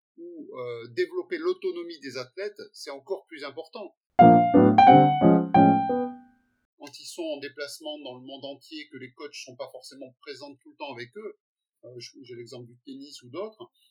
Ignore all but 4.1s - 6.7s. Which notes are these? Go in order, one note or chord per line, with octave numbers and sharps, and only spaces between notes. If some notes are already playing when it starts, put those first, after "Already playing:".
A#2 F3 A#3 D4 F5
A2 F#3 B3 D4
G5
D3 G3 C4 F#5
F3 G#3 C#4
A2 F3 G#3 C#4 G5
B3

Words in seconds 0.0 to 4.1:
où euh, développer l'autonomie des athlètes, c'est encore plus important.